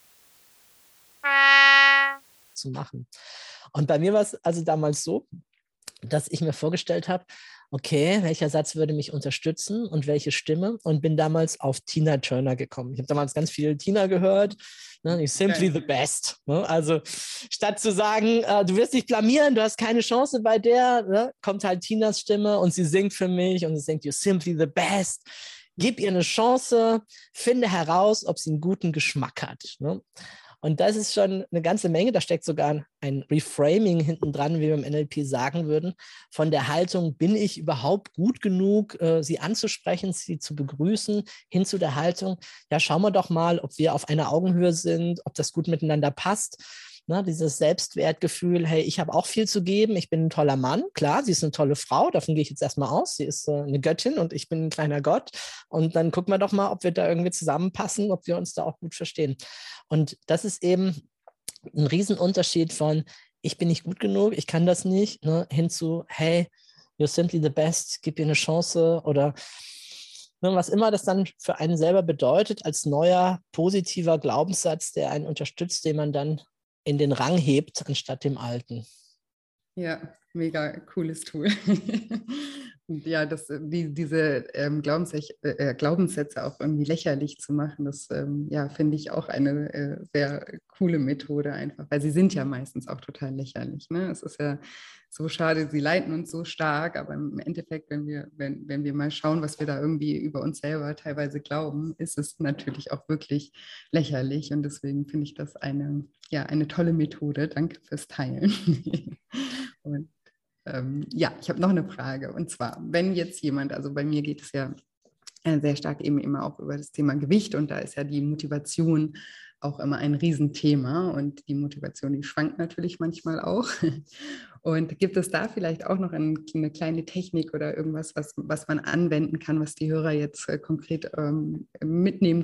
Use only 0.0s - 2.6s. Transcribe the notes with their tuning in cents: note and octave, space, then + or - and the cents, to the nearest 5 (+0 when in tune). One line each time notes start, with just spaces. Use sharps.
C#4 -5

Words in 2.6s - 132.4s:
zu machen. Und bei mir war es also damals so, dass ich mir vorgestellt habe, okay, welcher Satz würde mich unterstützen und welche Stimme? Und bin damals auf Tina Turner gekommen. Ich habe damals ganz viel Tina gehört Ne? Simply the best. Ne? Also statt zu sagen, äh, du wirst dich blamieren, du hast keine Chance bei der, ne? kommt halt Tinas Stimme und sie singt für mich und sie singt, you're simply the best. Gib ihr eine Chance, finde heraus, ob sie einen guten Geschmack hat. Ne? Und das ist schon eine ganze Menge. Da steckt sogar ein Reframing hinten dran, wie wir im NLP sagen würden, von der Haltung, bin ich überhaupt gut genug, äh, sie anzusprechen, sie zu begrüßen, hin zu der Haltung, ja, schauen wir doch mal, ob wir auf einer Augenhöhe sind, ob das gut miteinander passt. Ne, dieses Selbstwertgefühl, hey, ich habe auch viel zu geben, ich bin ein toller Mann, klar, sie ist eine tolle Frau, davon gehe ich jetzt erstmal aus, sie ist äh, eine Göttin und ich bin ein kleiner Gott. Und dann gucken wir doch mal, ob wir da irgendwie zusammenpassen, ob wir uns da auch gut verstehen. Und das ist eben ein Riesenunterschied von, ich bin nicht gut genug, ich kann das nicht, ne, hin zu, hey, you're simply the best, gib ihr eine Chance oder ne, was immer das dann für einen selber bedeutet, als neuer positiver Glaubenssatz, der einen unterstützt, den man dann in den Rang hebt, anstatt dem alten. Ja, mega cooles Tool. Ja, das, die, diese ähm, Glaubenssätze, äh, Glaubenssätze auch irgendwie lächerlich zu machen, das ähm, ja, finde ich auch eine äh, sehr coole Methode einfach, weil sie sind ja meistens auch total lächerlich. Ne? Es ist ja so schade, sie leiten uns so stark, aber im Endeffekt, wenn wir, wenn, wenn wir mal schauen, was wir da irgendwie über uns selber teilweise glauben, ist es natürlich auch wirklich lächerlich. Und deswegen finde ich das eine, ja, eine tolle Methode. Danke fürs Teilen. Und ähm, ja, ich habe noch eine Frage. Und zwar, wenn jetzt jemand, also bei mir geht es ja äh, sehr stark eben immer auch über das Thema Gewicht und da ist ja die Motivation auch immer ein Riesenthema und die Motivation, die schwankt natürlich manchmal auch. Und gibt es da vielleicht auch noch ein, eine kleine Technik oder irgendwas, was, was man anwenden kann, was die Hörer jetzt äh, konkret ähm, mitnehmen